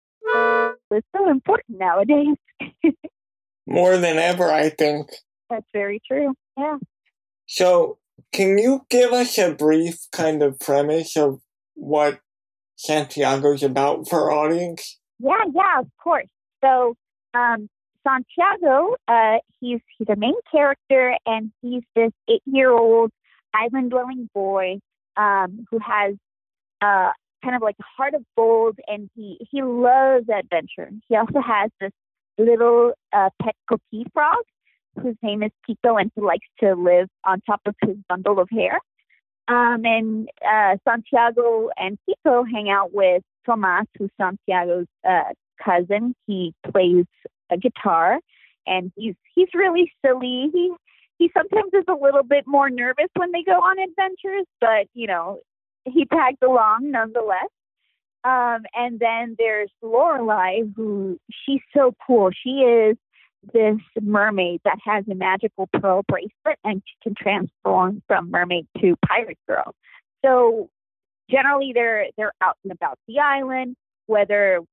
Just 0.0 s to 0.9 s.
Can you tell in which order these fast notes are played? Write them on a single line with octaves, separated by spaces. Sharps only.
A4 B4 D5 A#3